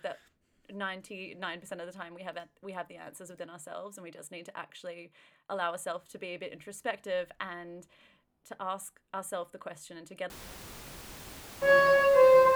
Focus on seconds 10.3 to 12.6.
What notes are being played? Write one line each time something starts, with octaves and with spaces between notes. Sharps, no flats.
C#5
C5